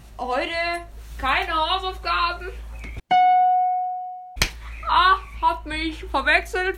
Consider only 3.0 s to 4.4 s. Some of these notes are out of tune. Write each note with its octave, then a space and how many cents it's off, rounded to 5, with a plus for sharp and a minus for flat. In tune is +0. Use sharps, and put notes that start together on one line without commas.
F#5 -15